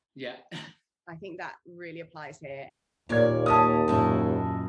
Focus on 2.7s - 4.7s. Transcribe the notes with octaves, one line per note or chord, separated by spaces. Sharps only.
D#2 A#2 A#3 C#5 D5 G#6
C#4 G4 A#4 A5 D#6
F#2 A#2 D#4 E4 F#4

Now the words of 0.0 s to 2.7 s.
Yeah. I think that really applies here.